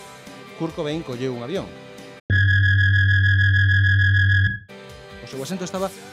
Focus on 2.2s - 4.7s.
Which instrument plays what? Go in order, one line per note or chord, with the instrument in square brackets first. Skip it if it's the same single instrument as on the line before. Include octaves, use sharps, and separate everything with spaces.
[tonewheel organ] G2 G#6